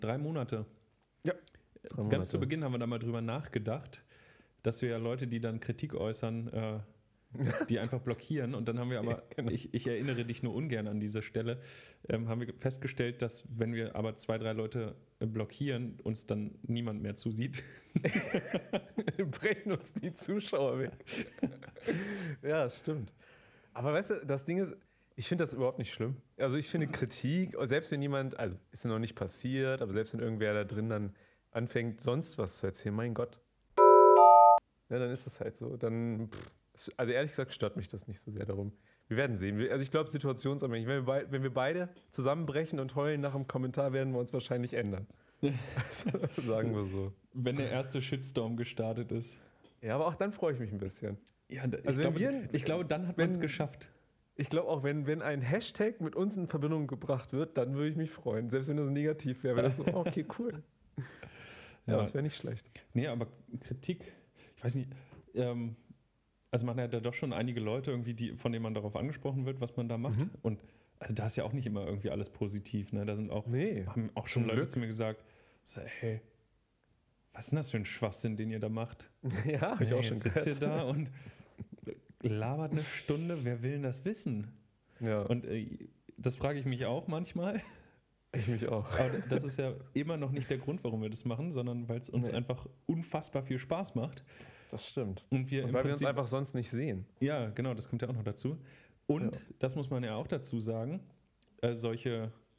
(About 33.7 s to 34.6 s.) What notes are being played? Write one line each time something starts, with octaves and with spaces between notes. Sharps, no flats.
F#4 G#4 C5 D5 B5 E6
D5 F5 A5 D#6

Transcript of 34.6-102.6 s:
ja, dann ist es halt so. Dann, pff, also ehrlich gesagt, stört mich das nicht so sehr darum. Wir werden sehen. Also ich glaube, situationsabhängig. Wenn wir, wenn wir beide zusammenbrechen und heulen nach dem Kommentar, werden wir uns wahrscheinlich ändern. also, sagen wir so. Wenn der erste Shitstorm gestartet ist. Ja, aber auch dann freue ich mich ein bisschen. Ja, also ich, glaube, wir, ich glaube, dann hat man es geschafft. Ich glaube auch, wenn, wenn ein Hashtag mit uns in Verbindung gebracht wird, dann würde ich mich freuen. Selbst wenn das negativ wäre, wäre das so, okay, cool. Ja, ja das wäre nicht schlecht. Nee, aber Kritik, ich weiß nicht, ähm, also man hat ja doch schon einige Leute irgendwie, die, von denen man darauf angesprochen wird, was man da macht. Mhm. Und also da ist ja auch nicht immer irgendwie alles positiv. Ne? Da sind auch, nee, haben auch schon Leute Glück. zu mir gesagt, so, hey, was ist denn das für ein Schwachsinn, den ihr da macht? Ja, habe ich auch schon sitzt ihr da und labert eine Stunde, wer will denn das wissen? Ja. Und äh, das frage ich mich auch manchmal. Ich mich auch. Aber das ist ja immer noch nicht der Grund, warum wir das machen, sondern weil es uns nee. einfach unfassbar viel Spaß macht. Das stimmt. Und, wir Und weil Prinzip, wir uns einfach sonst nicht sehen. Ja, genau, das kommt ja auch noch dazu. Und ja. das muss man ja auch dazu sagen, äh, solche,